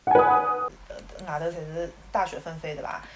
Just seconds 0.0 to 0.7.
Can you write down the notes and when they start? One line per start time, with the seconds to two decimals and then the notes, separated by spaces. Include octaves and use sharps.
0.07 F#5
0.11 G#5
0.15 B4
0.19 D#6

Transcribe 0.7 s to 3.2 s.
呃外头侪是大雪纷飞对伐？